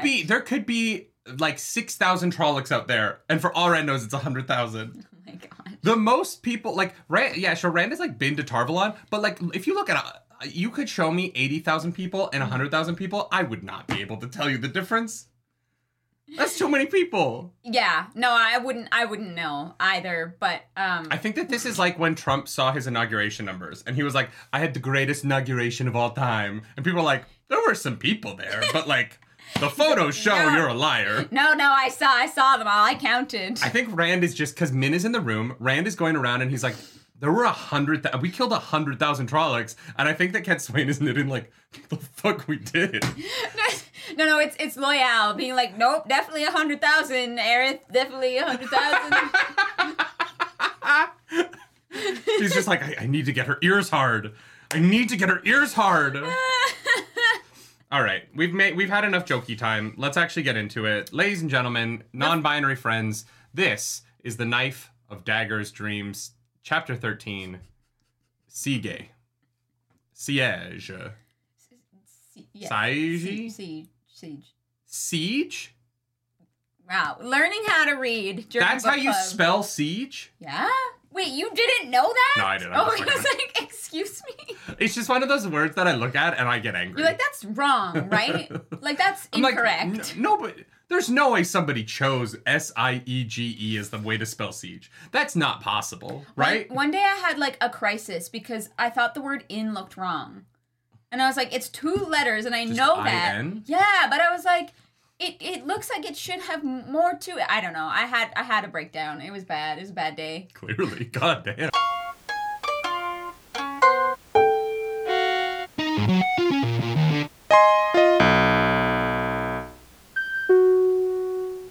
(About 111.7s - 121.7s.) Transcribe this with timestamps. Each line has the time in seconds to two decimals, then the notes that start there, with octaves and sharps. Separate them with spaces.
111.73 F5 C#6
112.29 G#5
112.63 D5 D6
112.84 F4 D5 C6
113.55 A#3 C#4
113.82 B3 C5 C6 F#6
114.35 A4 G5
115.06 F#4 F5
115.79 D#4
115.97 G#2
116.09 F#3
116.21 F#5
116.38 F4
116.51 C#4
116.63 A#2
116.81 A#2
116.96 D#2
117.10 D3
117.51 D#5 G#5 C6
117.94 F4 D#5
118.20 B1
120.16 G6
120.49 F#4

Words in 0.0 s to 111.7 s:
be there could be like six thousand Trollocs out there, and for all Rand knows, it's a hundred thousand. oh my god The most people like Rand, yeah, sure. Rand has like been to Tar Valon, but like if you look at a, you could show me eighty thousand people and hundred thousand people, I would not be able to tell you the difference. That's too many people. yeah no I wouldn't I wouldn't know either but um I think that this is like when Trump saw his inauguration numbers, and he was like, "I had the greatest inauguration of all time," and people were like, "There were some people there, but like." The photos show No. you're a liar. no no I saw I saw them all I counted I think Rand is just because Min is in the room. Rand is going around and he's like, there were a hundred. Th- we killed a hundred thousand Trollocs, and I think that Cadsuane is knitting like, the fuck we did. no no it's it's Loial being like nope definitely a hundred thousand Erith definitely a hundred thousand He's just like, I, I need to get her ears hard. I need to get her ears hard. All right, we've made we've had enough jokey time. Let's actually get into it, ladies and gentlemen, non-binary friends. This is the Knife of Daggers Dreams, Chapter Thirteen, Siege, Siege. Siege, siege siege Siege. wow learning how to read That's how you spell siege. Yeah? Wait, you didn't know that? No, I didn't. I Oh, I was like, excuse me. It's just one of those words that I look at and I get angry. You're like, that's wrong, right? like, that's I'm like, incorrect. No, but there's no way somebody chose S I E G E as the way to spell siege. That's not possible, right? One, one day I had like a crisis because I thought the word in looked wrong. And I was like, it's two letters, and I Just know that. IN? Yeah, but I was like, it, it looks like it should have more to it. I don't know. I had I had a breakdown. It was bad. It was a bad day. Clearly, goddamn.